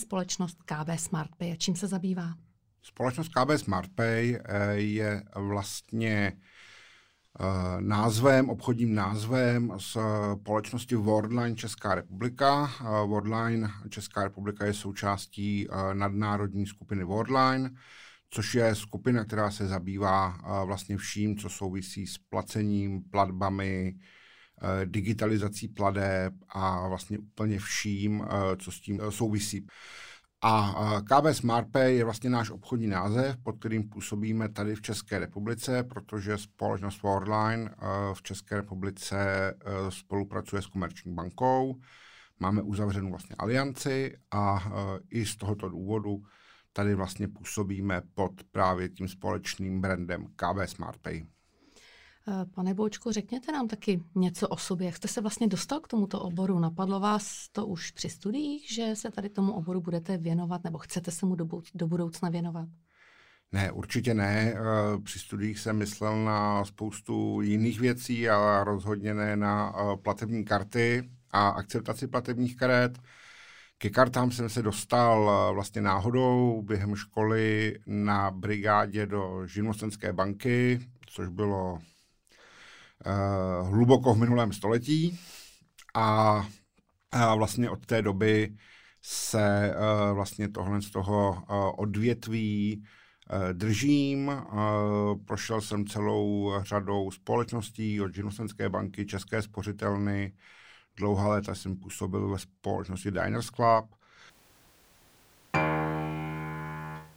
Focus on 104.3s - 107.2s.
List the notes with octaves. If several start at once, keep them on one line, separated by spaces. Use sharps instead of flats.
D#2 D#3 D7